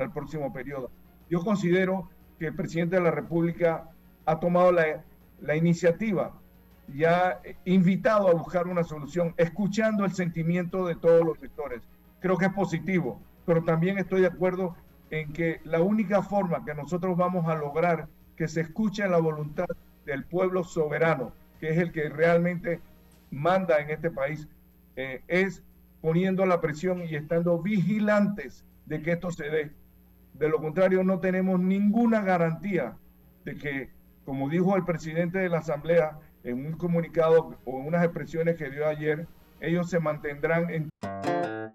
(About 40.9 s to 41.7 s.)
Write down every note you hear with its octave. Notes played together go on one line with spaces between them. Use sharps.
G2
D3 F3
A2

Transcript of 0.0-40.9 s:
el próximo periodo. Yo considero que el presidente de la República ha tomado la, la iniciativa y ha invitado a buscar una solución, escuchando el sentimiento de todos los sectores. Creo que es positivo, pero también estoy de acuerdo en que la única forma que nosotros vamos a lograr que se escuche la voluntad del pueblo soberano, que es el que realmente manda en este país, eh, es poniendo la presión y estando vigilantes de que esto se dé. De lo contrario, no tenemos ninguna garantía de que, como dijo el presidente de la Asamblea en un comunicado o unas expresiones que dio ayer, ellos se mantendrán en